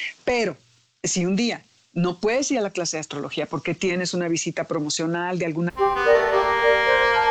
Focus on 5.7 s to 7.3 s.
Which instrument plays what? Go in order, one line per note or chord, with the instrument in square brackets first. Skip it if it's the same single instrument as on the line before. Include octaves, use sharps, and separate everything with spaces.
[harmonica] C4 [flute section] G4
[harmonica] B3
[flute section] A#4 D5
[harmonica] A3
[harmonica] A#3 [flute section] G4
[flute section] A#4 D5
C5
A5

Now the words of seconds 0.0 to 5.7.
Pero si un día no puedes ir a la clase de astrología porque tienes una visita promocional de algún